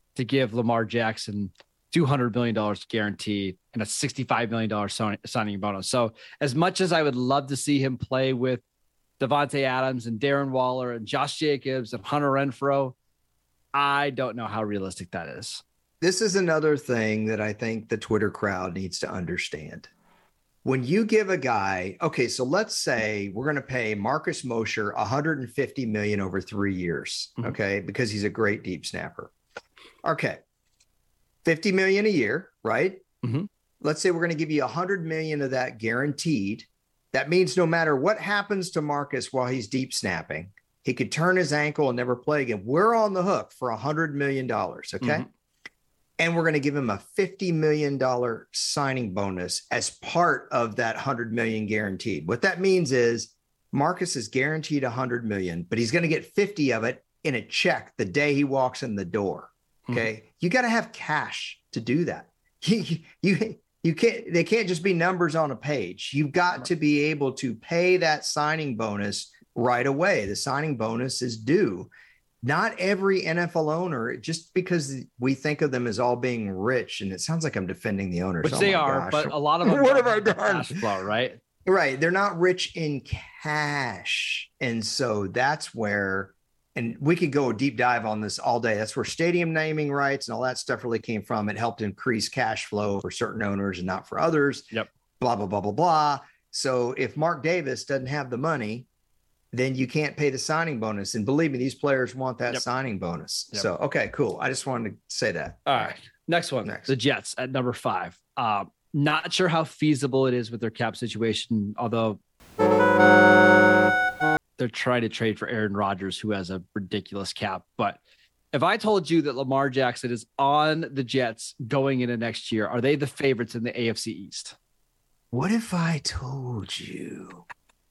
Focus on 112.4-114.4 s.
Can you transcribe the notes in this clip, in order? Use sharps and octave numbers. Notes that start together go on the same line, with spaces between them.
G#2 F#3 A4
A4
B4
F#5
D#3 F#5